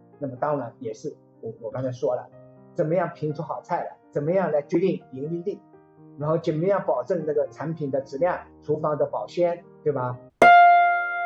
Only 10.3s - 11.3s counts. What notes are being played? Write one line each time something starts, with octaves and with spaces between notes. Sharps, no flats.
F5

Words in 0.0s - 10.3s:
那么当然也是我我刚才说了，怎么样评出好菜来，怎么样来决定盈利率，然后怎么样保证那个产品的质量、厨房的保鲜，对吧？